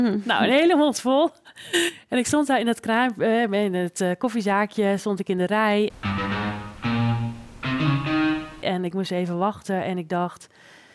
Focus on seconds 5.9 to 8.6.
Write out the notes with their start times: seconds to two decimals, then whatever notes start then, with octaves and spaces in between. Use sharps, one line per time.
6.04 G2
6.18 G2
6.31 G#2
6.85 A#2
7.65 C3
7.80 D#3
7.86 C#3
8.06 D#3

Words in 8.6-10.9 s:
en ik moest even wachten. En ik dacht,